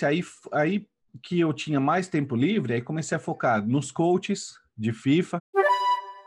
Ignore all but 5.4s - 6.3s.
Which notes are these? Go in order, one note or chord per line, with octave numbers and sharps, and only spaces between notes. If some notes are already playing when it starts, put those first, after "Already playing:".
G4
D5
B5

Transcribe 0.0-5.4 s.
Aí, aí que eu tinha mais tempo livre, aí comecei a focar nos coaches de FIFA.